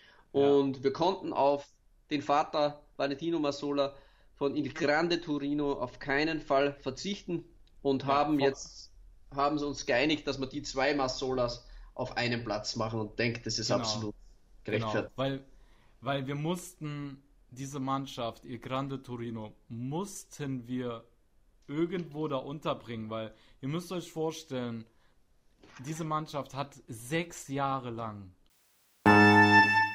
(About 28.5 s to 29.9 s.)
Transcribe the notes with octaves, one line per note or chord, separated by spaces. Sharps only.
G#2 A5